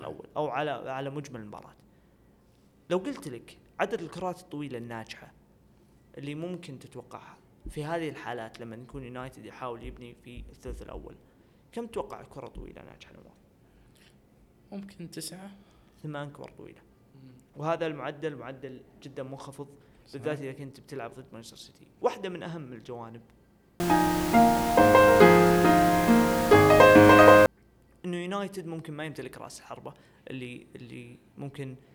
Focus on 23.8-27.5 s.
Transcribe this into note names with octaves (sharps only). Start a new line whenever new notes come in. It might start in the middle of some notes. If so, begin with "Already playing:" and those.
Already playing: F3
D#4 G#5
A#3 F5
G#2 C5
C5
A#4
F3 G#4
D#4 F4
A#3
G#1 G#4
D#5
C5
G#2
C5
D#5
C5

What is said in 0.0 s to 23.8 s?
الأول أو على على مجمل المباراة. لو قلت لك عدد الكرات الطويلة الناجحة اللي ممكن تتوقعها في هذه الحالات لما يكون يونايتد يحاول يبني في الثلث الأول كم تتوقع كرة طويلة ناجحة نواف؟ ممكن تسعة. ثمان كور طويلة. وهذا المعدل معدل جدا منخفض بالذات. إذا كنت بتلعب ضد مانشستر سيتي واحدة من أهم الجوانب